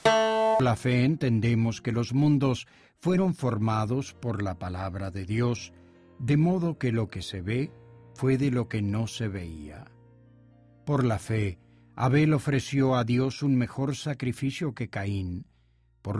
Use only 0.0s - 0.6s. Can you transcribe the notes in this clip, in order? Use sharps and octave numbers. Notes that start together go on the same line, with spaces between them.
A3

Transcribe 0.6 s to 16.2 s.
la fe entendemos que los mundos fueron formados por la palabra de Dios, de modo que lo que se ve fue de lo que no se veía. Por la fe, Abel ofreció a Dios un mejor sacrificio que Caín, por